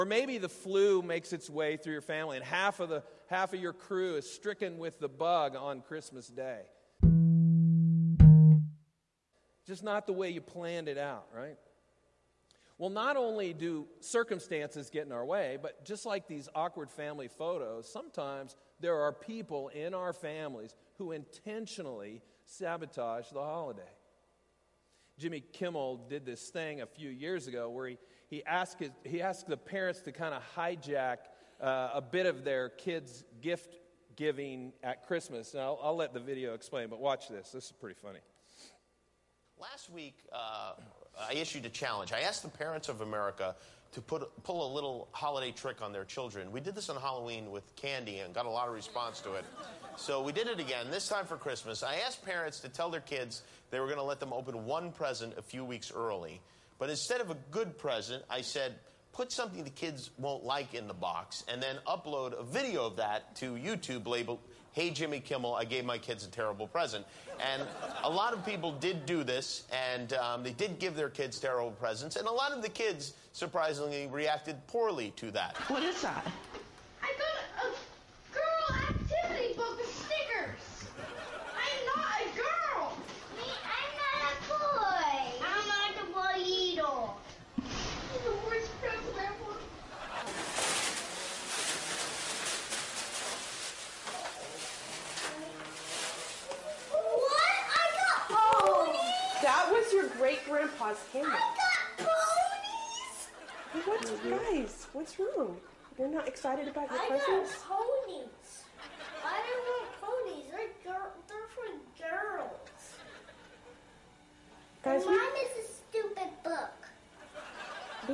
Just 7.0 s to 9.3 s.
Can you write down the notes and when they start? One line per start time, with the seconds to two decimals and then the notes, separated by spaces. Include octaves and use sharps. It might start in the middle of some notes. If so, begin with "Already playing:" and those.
7.03 E3
8.20 D#3